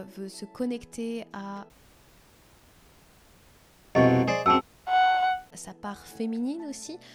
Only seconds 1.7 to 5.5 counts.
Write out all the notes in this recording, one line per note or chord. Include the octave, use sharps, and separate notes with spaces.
C2 F2 B2 D#5 C#6
G#4 C5 D5
F#2 C4 G#4 A5 E6
F#5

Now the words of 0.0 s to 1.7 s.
veut se connecter à